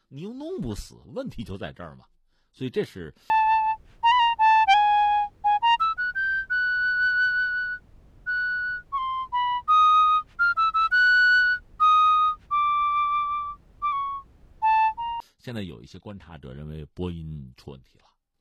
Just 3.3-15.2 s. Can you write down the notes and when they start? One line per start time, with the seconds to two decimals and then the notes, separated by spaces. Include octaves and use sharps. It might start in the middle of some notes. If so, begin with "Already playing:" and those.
Already playing: A5
4.03 A#5
4.11 B5
4.19 A#5
4.39 A5
4.67 G5
4.74 G#5
5.44 G#5
5.62 A#5
5.80 E6
5.98 F#6
6.15 G6
6.50 F#6
8.27 F#6
8.92 C#6
8.98 C6
9.33 B5
9.68 D#6
10.39 F6
10.57 E6
10.74 E6
10.91 F#6
11.80 D#6
12.51 D6
13.82 D6
13.92 C#6
14.62 A5
14.98 A#5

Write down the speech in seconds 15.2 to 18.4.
现在有一些观察者认为波音出问题了，